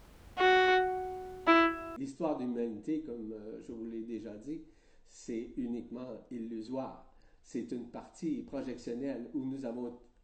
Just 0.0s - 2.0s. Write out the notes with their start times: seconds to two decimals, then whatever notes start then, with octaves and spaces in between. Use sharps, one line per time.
0.39 F#4
1.47 E4